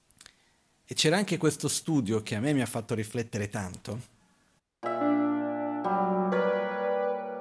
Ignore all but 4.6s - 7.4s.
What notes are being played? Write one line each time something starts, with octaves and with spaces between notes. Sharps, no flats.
A#2 E5
D4
F#3 G3
A#4 B4 C#5 D5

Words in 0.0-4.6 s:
E c'era anche questo studio che a me mi ha fatto riflettere tanto